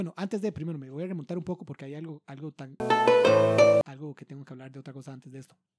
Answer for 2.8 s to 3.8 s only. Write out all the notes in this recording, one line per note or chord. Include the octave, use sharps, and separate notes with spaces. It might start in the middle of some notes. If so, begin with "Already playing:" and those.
Already playing: B2 A3
A4
B4
A2 E3 A3 C5
D5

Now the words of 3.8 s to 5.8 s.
algo que tengo que hablar de otra cosa antes de esto.